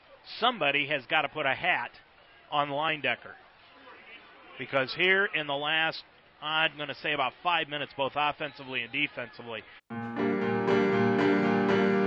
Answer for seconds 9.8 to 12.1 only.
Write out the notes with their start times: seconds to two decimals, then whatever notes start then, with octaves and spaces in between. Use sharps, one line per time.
9.90 A#2
10.16 G3 A#3 D4
10.41 A#2
10.67 G3 A#3 D4
10.92 A#2
11.18 G3 A#3 D4
11.43 A#2
11.69 G3 A#3 D4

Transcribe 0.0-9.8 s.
Somebody has got to put a hat on Leindecker. Because here in the last, I'm going to say about five minutes, both offensively and defensively,